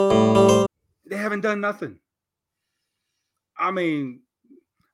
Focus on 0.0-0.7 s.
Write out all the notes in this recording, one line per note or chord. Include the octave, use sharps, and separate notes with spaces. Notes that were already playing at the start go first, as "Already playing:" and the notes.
Already playing: G3
A2
G3
C5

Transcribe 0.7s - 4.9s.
They haven't done nothing. I mean,